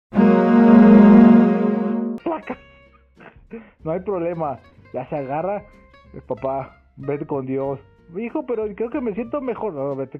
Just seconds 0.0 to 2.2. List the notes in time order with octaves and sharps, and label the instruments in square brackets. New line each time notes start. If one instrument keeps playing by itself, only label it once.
[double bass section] F#3 G#3 A#3